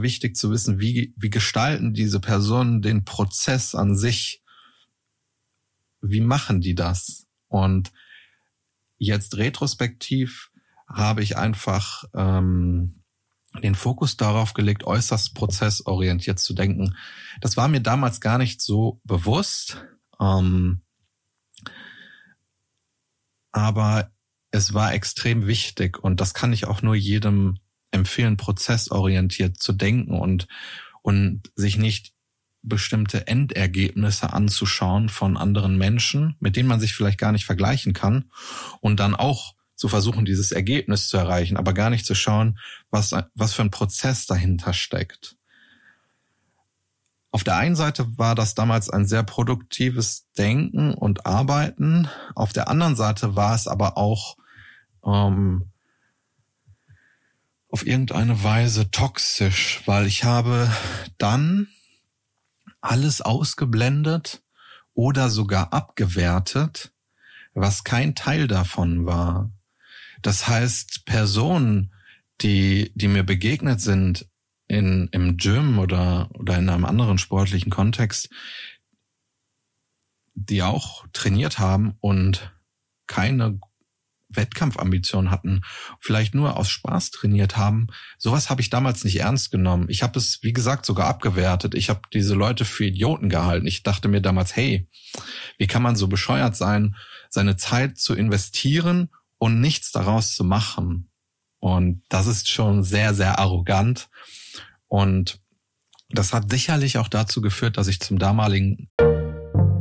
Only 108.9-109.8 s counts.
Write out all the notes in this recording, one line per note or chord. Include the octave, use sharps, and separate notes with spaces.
D#2 D#3 A#4 D5
G2 D3 F3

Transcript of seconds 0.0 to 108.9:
wichtig zu wissen, wie, wie gestalten diese Personen den Prozess an sich? Wie machen die das? Und jetzt retrospektiv habe ich einfach ähm, den Fokus darauf gelegt, äußerst prozessorientiert zu denken. Das war mir damals gar nicht so bewusst. Ähm, aber es war extrem wichtig und das kann ich auch nur jedem empfehlen, prozessorientiert zu denken und, und sich nicht bestimmte Endergebnisse anzuschauen von anderen Menschen, mit denen man sich vielleicht gar nicht vergleichen kann und dann auch zu versuchen, dieses Ergebnis zu erreichen, aber gar nicht zu schauen, was, was für ein Prozess dahinter steckt. Auf der einen Seite war das damals ein sehr produktives Denken und Arbeiten. Auf der anderen Seite war es aber auch ähm, auf irgendeine Weise toxisch, weil ich habe dann alles ausgeblendet oder sogar abgewertet, was kein Teil davon war. Das heißt, Personen, die, die mir begegnet sind in, im Gym oder, oder in einem anderen sportlichen Kontext, die auch trainiert haben und keine Wettkampfambitionen hatten, vielleicht nur aus Spaß trainiert haben, sowas habe ich damals nicht ernst genommen. Ich habe es, wie gesagt, sogar abgewertet. Ich habe diese Leute für Idioten gehalten. Ich dachte mir damals, hey, wie kann man so bescheuert sein, seine Zeit zu investieren und nichts daraus zu machen? Und das ist schon sehr, sehr arrogant. Und das hat sicherlich auch dazu geführt, dass ich zum damaligen